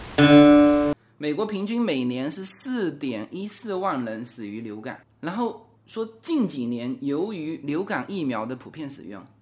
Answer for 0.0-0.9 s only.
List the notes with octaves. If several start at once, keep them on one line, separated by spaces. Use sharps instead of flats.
D3